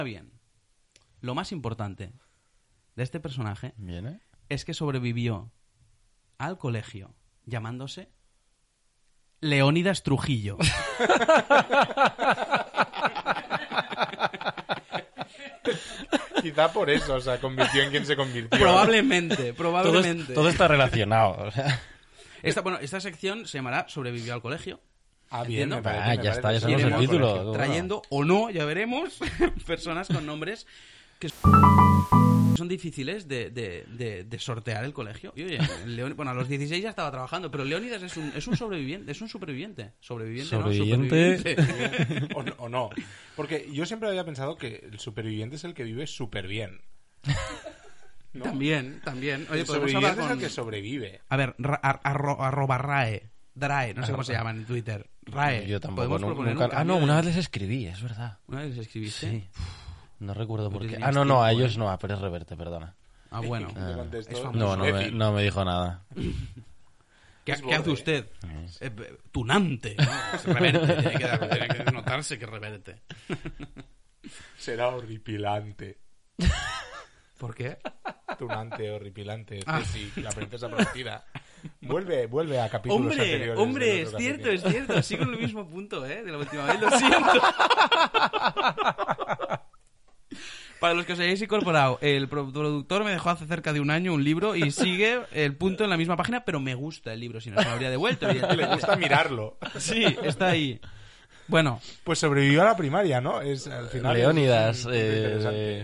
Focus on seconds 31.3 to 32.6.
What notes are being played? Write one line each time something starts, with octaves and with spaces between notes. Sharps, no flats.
F#2 D3 G#3 D6
E6
B5 D6
B5 D6
A2 E3 G#3 B3 B5 D6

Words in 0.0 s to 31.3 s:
bien, lo más importante de este personaje es que sobrevivió al colegio llamándose Leónidas Trujillo. Quizá por eso, o sea, convirtió en quien se convirtió. probablemente, Todo, es- probablemente. todo está relacionado. o sea. Esta, bueno, esta sección se llamará Sobrevivió al colegio. Ah, bien, me parece, Ah, me ya está, ya sabemos el título. Trayendo o no, ya veremos, personas con nombres que